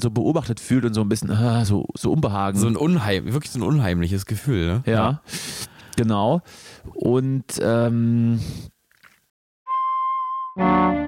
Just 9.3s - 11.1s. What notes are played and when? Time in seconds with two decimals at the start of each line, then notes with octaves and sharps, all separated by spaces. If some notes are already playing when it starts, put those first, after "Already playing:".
9.67 C6
10.59 D#2 F#3 D4 F5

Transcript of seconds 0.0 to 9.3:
so beobachtet fühlt und so ein bisschen ah, so, so Unbehagen. So ein Unheim, wirklich so ein unheimliches Gefühl, ne? ja, genau. Und ähm,